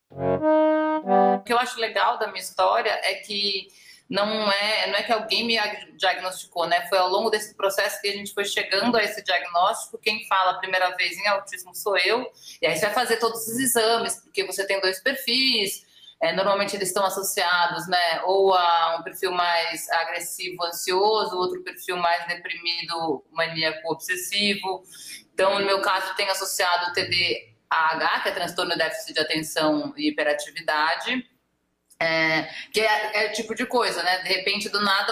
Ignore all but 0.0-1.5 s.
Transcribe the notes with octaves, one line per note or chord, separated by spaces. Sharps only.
F#2 C#3
D#4
G3 B3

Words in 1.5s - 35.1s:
que eu acho legal da minha história é que não é, não é que alguém me diagnosticou, né? Foi ao longo desse processo que a gente foi chegando a esse diagnóstico. Quem fala a primeira vez em autismo sou eu. E aí você vai fazer todos os exames, porque você tem dois perfis. É, normalmente eles estão associados, né? Ou a um perfil mais agressivo, ansioso, outro perfil mais deprimido, maníaco, obsessivo. Então, no meu caso, tem associado o TDAH, que é transtorno de déficit de atenção e hiperatividade é, que é, é, o tipo de coisa, né? De repente, do nada,